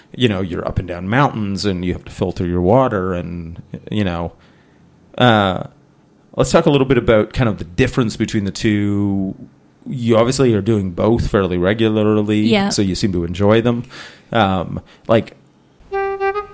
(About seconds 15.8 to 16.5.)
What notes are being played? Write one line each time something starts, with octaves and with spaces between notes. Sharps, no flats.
G4
G4
G#4